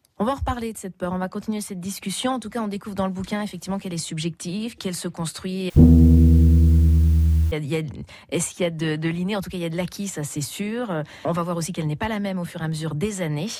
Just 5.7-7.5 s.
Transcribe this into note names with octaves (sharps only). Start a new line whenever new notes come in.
D#2 D#3 E3 B3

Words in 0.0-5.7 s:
On va en reparler de cette peur, on va continuer cette discussion. En tout cas, on découvre dans le bouquin effectivement qu'elle est subjective, qu'elle se construit.